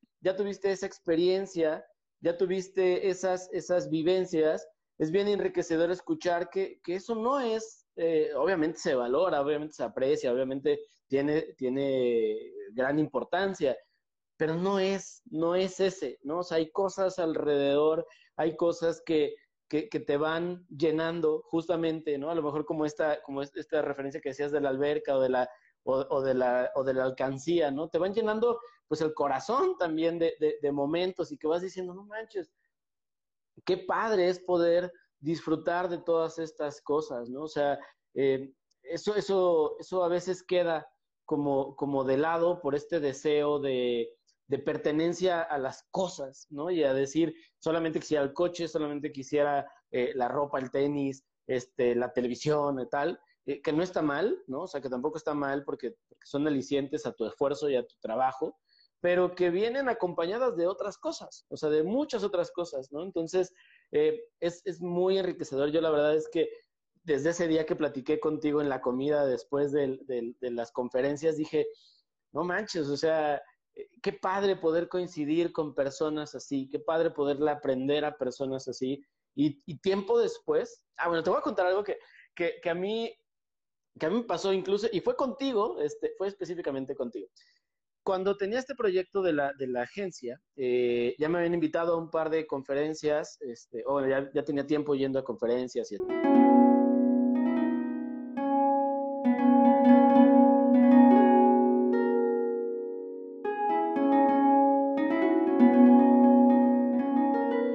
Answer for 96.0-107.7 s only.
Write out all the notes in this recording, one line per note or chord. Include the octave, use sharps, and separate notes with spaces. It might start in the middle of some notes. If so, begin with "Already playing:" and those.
Already playing: F#4
E4
C#4
B3
D#4
E4
D#4
C#4
B3
C#4
B3
B3 C#4
C#4
B3
B3
C#4
D#4
F#4 G#4
A#4
G#4
E4
C#4
D#4
C#4
D#4
E4
F#4
C#4
B3
C#4
C#4
D#4
C#4
D#4
B3
C#4
D#4
A#4
B4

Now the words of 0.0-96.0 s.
ya tuviste esa experiencia, ya tuviste esas, esas vivencias, es bien enriquecedor escuchar que, eso no es eh, obviamente se valora, obviamente se aprecia, obviamente tiene, tiene gran importancia, pero no es, no es ese, ¿no? O sea, hay cosas alrededor, hay cosas que, que, te van llenando justamente, ¿no? A lo mejor como esta, como esta referencia que decías de la alberca o de la, o, de la, o de la alcancía, ¿no? Te van llenando pues el corazón también de, de, momentos y que vas diciendo, no manches, qué padre es poder disfrutar de todas estas cosas, ¿no? O sea, eh, eso, eso, eso a veces queda como, como de lado por este deseo de, de pertenencia a las cosas, ¿no? Y a decir, solamente quisiera el coche, solamente quisiera eh, la ropa, el tenis, este, la televisión y tal, eh, que no está mal, ¿no? O sea, que tampoco está mal porque, son alicientes a tu esfuerzo y a tu trabajo, pero que vienen acompañadas de otras cosas, o sea, de muchas otras cosas, ¿no? Entonces, eh, es, es muy enriquecedor. Yo la verdad es que desde ese día que platiqué contigo en la comida después de, las conferencias, dije, no manches, o sea, qué padre poder coincidir con personas así, qué padre poderle aprender a personas así. Y, tiempo después, ah, bueno, te voy a contar algo que, que, a mí que a mí me pasó incluso, y fue contigo, este, fue específicamente contigo. Cuando tenía este proyecto de la, de la agencia, eh, ya me habían invitado a un par de conferencias, este, o ya, ya, tenía tiempo yendo a conferencias y a